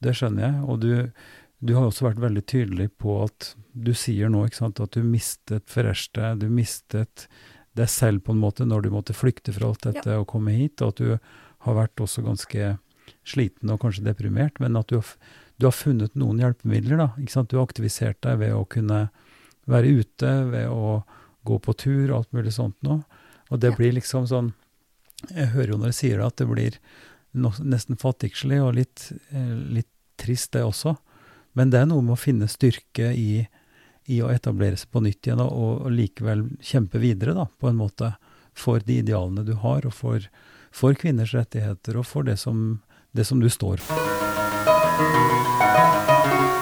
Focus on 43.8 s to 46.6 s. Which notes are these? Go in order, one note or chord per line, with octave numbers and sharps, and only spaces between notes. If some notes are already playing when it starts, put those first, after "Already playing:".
D#3
B4
G#2
G#2
G#2
G#2
E2 D#5
E2
D#3
B2
B2
B2
G#2 F#5
E3 D#5
E5
G#2
C#3 D#5
C#3
F#4
C#3